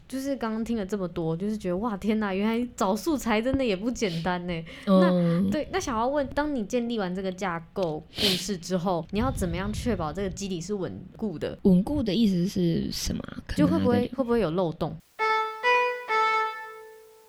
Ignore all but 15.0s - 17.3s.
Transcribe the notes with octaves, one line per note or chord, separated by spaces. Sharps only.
A4
B4
A4